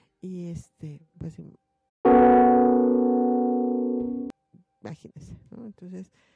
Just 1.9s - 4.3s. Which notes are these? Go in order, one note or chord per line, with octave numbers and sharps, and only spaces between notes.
B3 C#4 F#4 A4 A#4